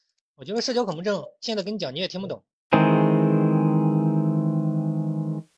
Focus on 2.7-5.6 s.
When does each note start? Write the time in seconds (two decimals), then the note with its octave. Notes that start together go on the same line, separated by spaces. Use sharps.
2.73 D#3 E3 G#3 C4 G#4